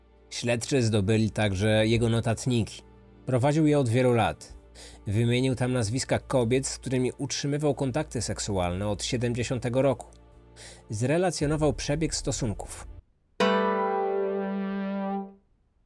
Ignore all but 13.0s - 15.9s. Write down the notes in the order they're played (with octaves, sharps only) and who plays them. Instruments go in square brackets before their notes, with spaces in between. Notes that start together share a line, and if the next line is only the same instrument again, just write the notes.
[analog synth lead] G3 [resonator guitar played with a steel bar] A3 B4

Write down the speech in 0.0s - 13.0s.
Śledczy zdobyli także jego notatniki. Prowadził je od wielu lat. Wymienił tam nazwiska kobiet, z którymi utrzymywał kontakty seksualne od 70 roku. Zrelacjonował przebieg stosunków.